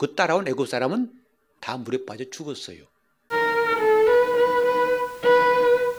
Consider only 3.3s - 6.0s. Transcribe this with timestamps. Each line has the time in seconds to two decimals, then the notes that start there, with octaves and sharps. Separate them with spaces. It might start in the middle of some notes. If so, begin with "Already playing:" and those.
Already playing: A#4
3.79 A4
4.07 B4
4.37 B4
4.65 B4
5.24 B4